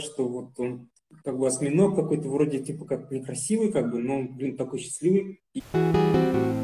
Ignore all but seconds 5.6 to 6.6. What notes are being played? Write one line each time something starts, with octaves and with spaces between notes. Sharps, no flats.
E3 F#4 G#4
G3 F#4 G#4
C4 F#4
A2 F#4